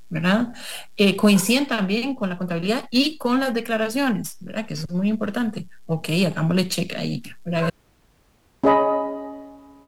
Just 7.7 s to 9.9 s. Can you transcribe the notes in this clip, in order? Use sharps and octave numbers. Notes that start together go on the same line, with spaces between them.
C#4 G#4 D#5 B5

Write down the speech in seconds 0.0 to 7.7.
¿Verdad? Eh, coinciden también con la contabilidad y con las declaraciones, ¿verdad? Que eso es muy importante. Ok, hagámosle check ahí, ¿verdad?